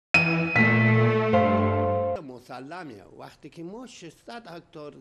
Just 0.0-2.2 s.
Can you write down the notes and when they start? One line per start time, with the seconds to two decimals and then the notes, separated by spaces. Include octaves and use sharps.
0.14 E3 D#7
0.56 A#2 A3 B6
1.33 G2 C5 F5